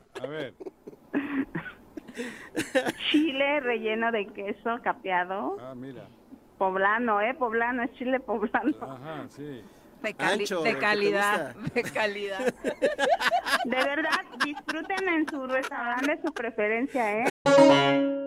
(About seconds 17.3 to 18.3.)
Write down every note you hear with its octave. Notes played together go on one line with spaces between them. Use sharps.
C#4
D#4
C#3